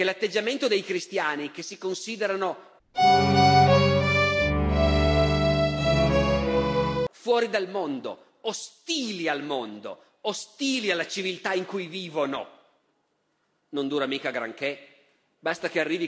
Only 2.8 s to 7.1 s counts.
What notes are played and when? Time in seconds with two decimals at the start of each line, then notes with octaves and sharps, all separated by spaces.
2.99 F#2 C#3 G3 F#5
3.35 F#5
3.69 C#5
4.04 D5
4.38 D2 D3 G3
4.73 E5
5.77 C#2 C#3 E3 E5
6.12 C#5
6.47 B4